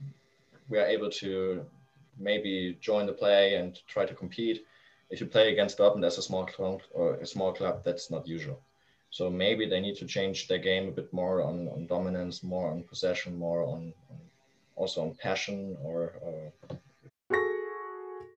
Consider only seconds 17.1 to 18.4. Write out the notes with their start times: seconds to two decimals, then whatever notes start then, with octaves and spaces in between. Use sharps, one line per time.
17.30 F#4 G#4 A4 C#6 A#6